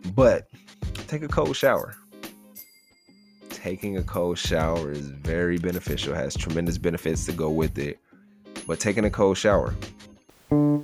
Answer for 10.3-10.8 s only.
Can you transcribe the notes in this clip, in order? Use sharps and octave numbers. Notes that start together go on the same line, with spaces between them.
D3